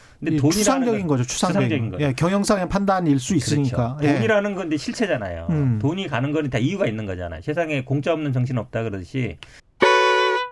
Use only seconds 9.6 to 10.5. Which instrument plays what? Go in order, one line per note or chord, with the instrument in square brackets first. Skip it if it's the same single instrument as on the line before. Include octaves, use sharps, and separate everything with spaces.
[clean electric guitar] F#4 A4 C#5 [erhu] B4